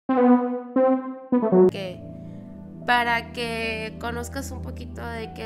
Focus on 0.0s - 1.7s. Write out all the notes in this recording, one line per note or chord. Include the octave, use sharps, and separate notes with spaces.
C4
B3
C4
B3
A3
F#3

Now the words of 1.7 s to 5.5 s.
que para que conozcas un poquito de qué